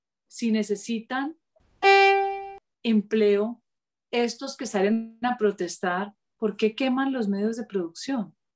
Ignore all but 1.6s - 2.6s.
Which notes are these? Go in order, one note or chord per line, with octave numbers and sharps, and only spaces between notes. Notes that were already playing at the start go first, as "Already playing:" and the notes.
G4